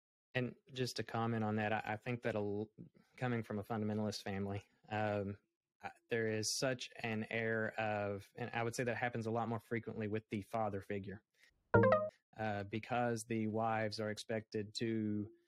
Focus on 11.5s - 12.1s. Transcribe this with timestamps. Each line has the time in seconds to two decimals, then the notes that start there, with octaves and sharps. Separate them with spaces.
11.74 A2 G3 A#4
11.83 C5
11.92 D#5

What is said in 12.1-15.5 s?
uh, because the wives are expected to